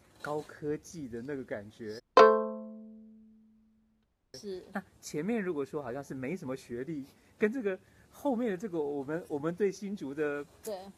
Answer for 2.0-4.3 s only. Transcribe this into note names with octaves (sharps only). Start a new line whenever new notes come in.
A3 C5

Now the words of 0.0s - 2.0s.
高科技的那个感觉。